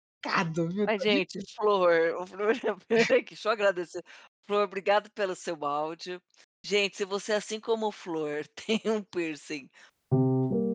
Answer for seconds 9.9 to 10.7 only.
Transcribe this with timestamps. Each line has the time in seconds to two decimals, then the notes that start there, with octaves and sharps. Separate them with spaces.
10.11 C3
10.50 G3 A#3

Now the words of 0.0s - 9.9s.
pecado, viu, Mas, tá gente. Flor, o Flor deixa eu agradecer. Flor, obrigado pelo seu áudio. Gente, se você, assim como o Flor, tem um piercing